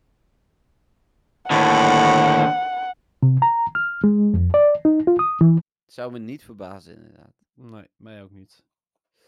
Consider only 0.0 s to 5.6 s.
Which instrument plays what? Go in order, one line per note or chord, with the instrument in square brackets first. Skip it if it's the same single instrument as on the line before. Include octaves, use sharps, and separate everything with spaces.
[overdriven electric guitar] D#2 D3 [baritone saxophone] A2 [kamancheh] F#5
[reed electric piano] C3
A#5
F6
G#3
F2
D5
D#4
F4
D#6
E3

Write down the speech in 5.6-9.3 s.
Zou me niet verbazen, inderdaad. Nee, mij ook niet.